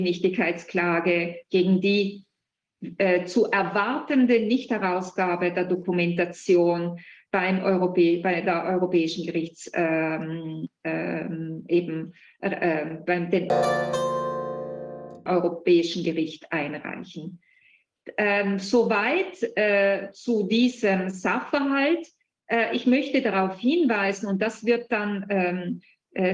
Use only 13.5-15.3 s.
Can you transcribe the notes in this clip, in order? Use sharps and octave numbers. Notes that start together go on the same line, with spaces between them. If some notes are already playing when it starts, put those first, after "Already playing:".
Already playing: D2 D3 F3 A#3
D5
C5